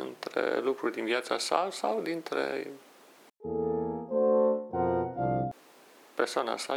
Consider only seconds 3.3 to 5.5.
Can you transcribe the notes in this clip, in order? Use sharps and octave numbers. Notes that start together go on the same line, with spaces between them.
E2 A#3 G#4 A4
A3 D4 F#4 A4 C5
F2 B2 F3 A#4 C5 F#5
C2 D3 F3 D4 F5